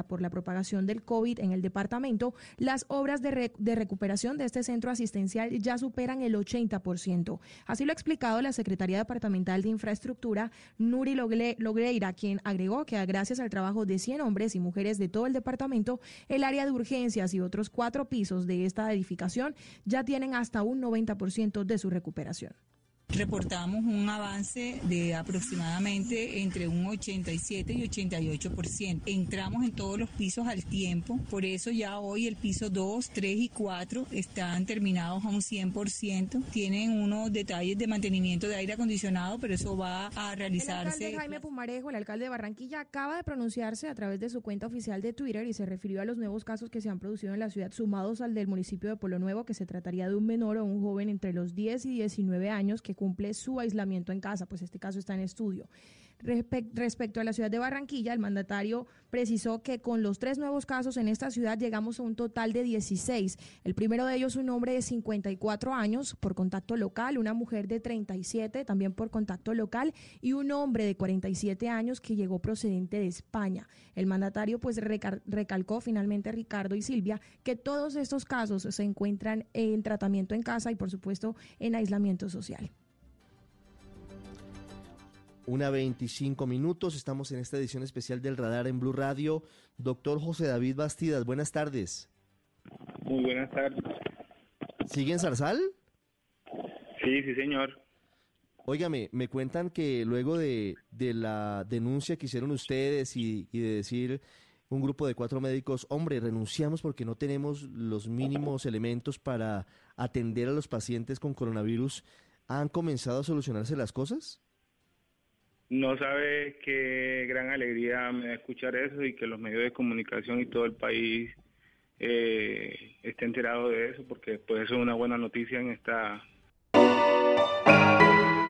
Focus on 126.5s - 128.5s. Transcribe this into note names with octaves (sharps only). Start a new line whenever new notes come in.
B3 D4 F#4 A#5
D5
G#2 D#3 C#5 F6 D7 D#7
E3 G#3 B5 B6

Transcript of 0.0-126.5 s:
por la propagación del COVID en el departamento, las obras de, de recuperación de este centro asistencial ya superan el 80%. Así lo ha explicado la Secretaría Departamental de Infraestructura, Nuri Logreira, quien agregó que gracias al trabajo de 100 hombres y mujeres de todo el departamento, el área de urgencias y otros cuatro pisos de esta edificación ya tienen hasta un 90% de su recuperación. Reportamos un avance de aproximadamente entre un 87 y 88%. Entramos en todos los pisos al tiempo, por eso ya hoy el piso 2, 3 y 4 están terminados a un 100%. Tienen unos detalles de mantenimiento de aire acondicionado, pero eso va a realizarse. El alcalde Jaime Pumarejo, el alcalde de Barranquilla, acaba de pronunciarse a través de su cuenta oficial de Twitter y se refirió a los nuevos casos que se han producido en la ciudad, sumados al del municipio de Polo Nuevo, que se trataría de un menor o un joven entre los 10 y 19 años que cumple su aislamiento en casa, pues este caso está en estudio. respecto a la ciudad de Barranquilla, el mandatario precisó que con los tres nuevos casos en esta ciudad llegamos a un total de 16. El primero de ellos un hombre de 54 años por contacto local, una mujer de 37 también por contacto local y un hombre de 47 años que llegó procedente de España. El mandatario pues recalcó finalmente Ricardo y Silvia que todos estos casos se encuentran en tratamiento en casa y por supuesto en aislamiento social. Una 25 minutos, estamos en esta edición especial del Radar en Blue Radio. Doctor José David Bastidas, buenas tardes. Muy buenas tardes. ¿Sigue en Zarzal? Sí, sí, señor. Óigame, me cuentan que luego de, la denuncia que hicieron ustedes y, y, de decir un grupo de cuatro médicos, hombre, renunciamos porque no tenemos los mínimos elementos para atender a los pacientes con coronavirus, ¿han comenzado a solucionarse las cosas? No sabe qué gran alegría me da escuchar eso y que los medios de comunicación y todo el país eh, esté enterado de eso, porque pues eso es una buena noticia en esta